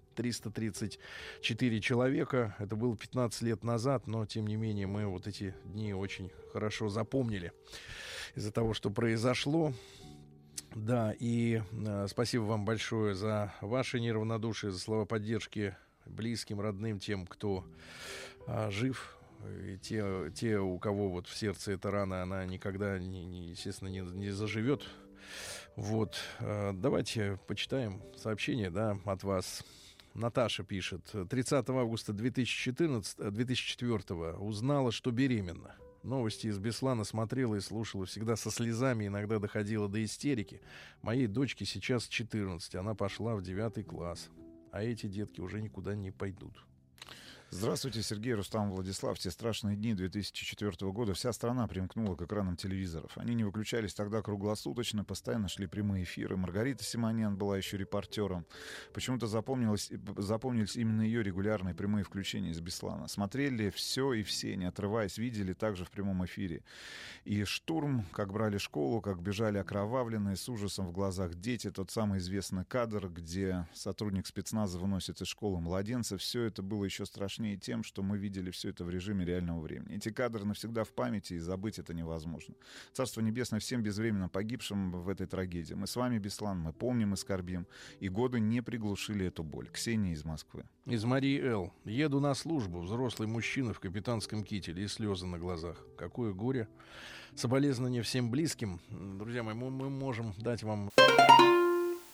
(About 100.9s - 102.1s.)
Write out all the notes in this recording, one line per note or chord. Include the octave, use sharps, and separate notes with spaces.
C5
A#4
F5
A#5
F4